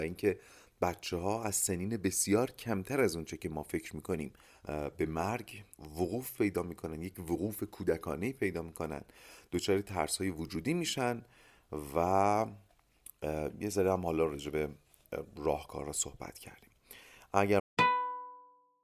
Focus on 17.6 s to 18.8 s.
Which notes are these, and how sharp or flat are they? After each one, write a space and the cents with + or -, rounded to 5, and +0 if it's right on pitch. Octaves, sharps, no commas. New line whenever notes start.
B4 +10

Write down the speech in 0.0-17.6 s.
اینکه بچه ها از سنین بسیار کمتر از اونچه که ما فکر می‌کنیم به مرگ وقوف پیدا می‌کنن یک وقوف کودکانه پیدا می‌کنن. دچار ترس های وجودی میشن و یه ذره هم حالا راجع به راهکار صحبت کردیم. اگر